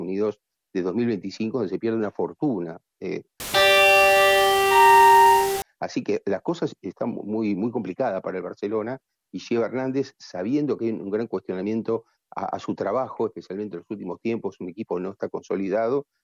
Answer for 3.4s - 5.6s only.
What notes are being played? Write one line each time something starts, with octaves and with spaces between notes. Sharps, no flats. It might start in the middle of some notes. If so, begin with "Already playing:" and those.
G4 D5
A#5